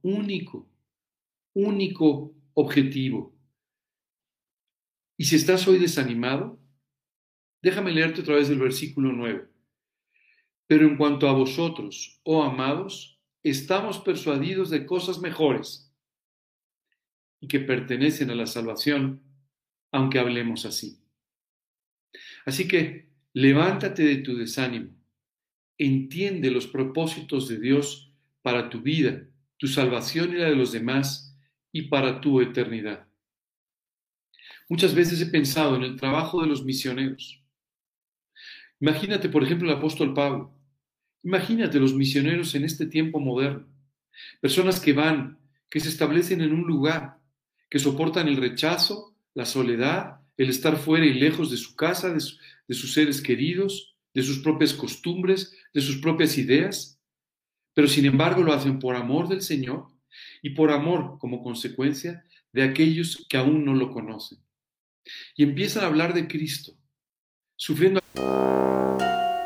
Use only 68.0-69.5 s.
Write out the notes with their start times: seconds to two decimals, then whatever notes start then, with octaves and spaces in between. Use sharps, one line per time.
68.16 C2 D#5
68.99 F#4 F5